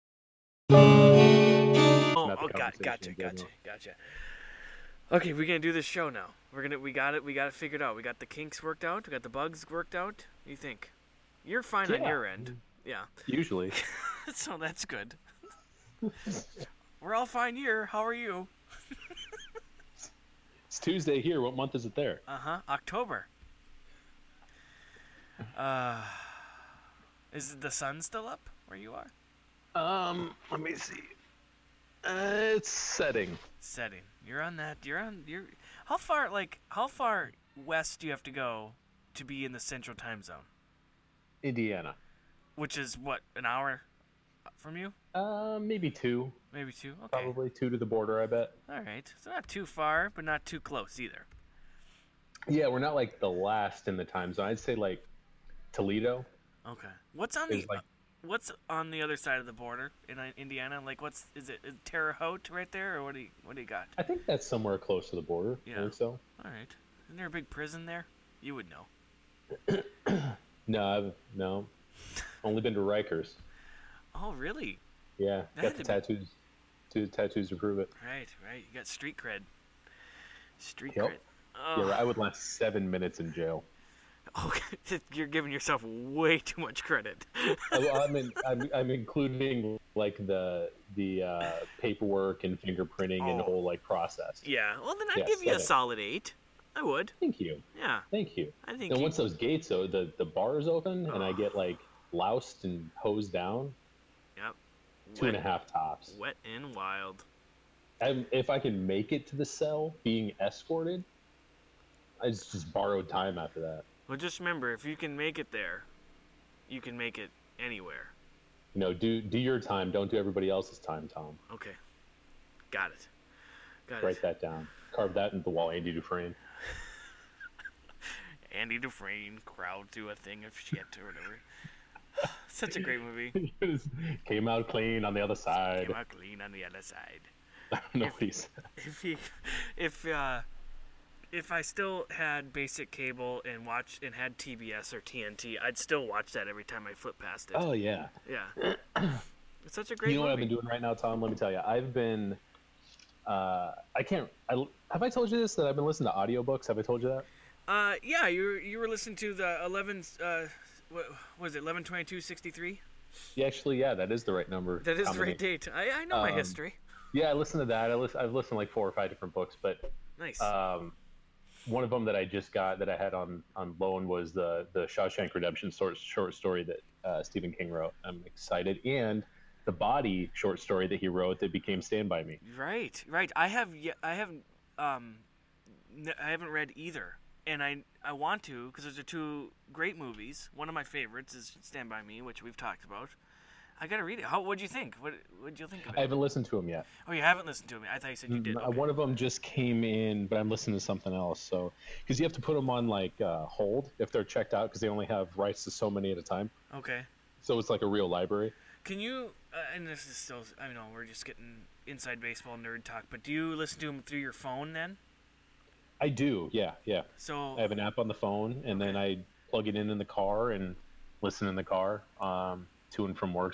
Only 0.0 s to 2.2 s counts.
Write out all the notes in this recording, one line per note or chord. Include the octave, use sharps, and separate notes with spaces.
A2 C#3 G#3 G#4 D5
A3 F#4
D4 D#4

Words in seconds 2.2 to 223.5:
Oh, not the oh, got, conversation gotcha, gotcha, gotcha. Okay, we're gonna do this show now. We're gonna, we got it, we got it figured out. We got the kinks worked out. We got the bugs worked out. What do you think? You're fine on your end. Yeah. Usually. so that's good. we're all fine here. How are you? It's Tuesday here. What month is it there? Uh huh. October. Uh, is the sun still up where you are? Um, let me see. Uh, it's setting. Setting. You're on that. You're on. You're. How far? Like how far west do you have to go to be in the central time zone? Indiana. Which is what an hour from you? Uh, maybe two. Maybe two. Okay. Probably two to the border. I bet. All right. So not too far, but not too close either. Yeah, we're not like the last in the time zone. I'd say like Toledo. Okay. What's on the like- What's on the other side of the border in uh, Indiana? Like, what's is it? Is Terre Haute right there, or what do you what do you got? I think that's somewhere close to the border. Yeah. So. All right. Isn't there a big prison there? You would know. No, I've no. Only been to Rikers. Oh, really? Yeah, That got the to be- tattoos. Two tattoos to prove it. Right, right. You got street cred. Street Yep. cred. Oh, Yeah, I would last seven minutes in jail. okay. You're giving yourself way too much credit. I'm, in, I'm, I'm including like the the uh, paperwork and fingerprinting and the Oh. whole like process. yeah. Well, then I'd Yeah, give you a solid eight. I would. Thank you, Yeah. thank you. I think. And once those gates, though, the the bars open and I Oh. get ah. like loused and hosed down, Yep. two and a half tops. Wet and wild. I'm, if I can make it to the cell being escorted, I just, just borrowed time after that. Well, just remember, if you can make it there, you can make it anywhere. You know, do do your time. Don't do everybody else's time, Tom. Okay. Got it. Got Write it. that down. Carve that into the wall, Andy Dufresne. Andy Dufresne crowd to a thing of shit or whatever. Such a great movie. Came out clean on the other side. Came out clean on the other side. I don't know what he said. If he, if uh, if I still had basic cable and watched and had TBS or TNT, I'd still watch that every time I flip past it. Oh yeah. Yeah. It's such a great you know what I've been doing right now, Tom? Let me tell you. I've been. Uh, I can't. I, have I told you this that I've been listening to audiobooks? Have I told you that? Uh, yeah, you were, you were listening to the 11, uh, what was it, 11 22 63? Yeah, actually, yeah, that is the right number. That is the right date. I, I know my Um, history. Yeah, I listened to that. I listen, I've listened to like four or five different books, but Nice. um, one of them that I just got that I had on on loan was the the Shawshank Redemption short short story that uh, Stephen King wrote. I'm excited, and the Body short story that he wrote that became Stand by Me. right, right. I have yet, I haven't, um, I haven't read either. And I, I want to, because those are two great movies. One of my favorites is Stand By Me, which we've talked about. I gotta read it. How? What'd you think? What? What'd you think of it? I haven't listened to them yet. oh, you haven't listened to me. I thought you said you did. Uh, Okay. One of them just came in, but I'm listening to something else. So, because you have to put them on like uh, hold if they're checked out, because they only have rights to so many at a time. Okay. So it's like a real library. Can you? Uh, and this is still. I know we're just getting inside baseball nerd talk, but do you listen to them through your phone then? I do, yeah, yeah. So I have an app on the phone, and then I plug it in in the car and listen in the car um, to and from work.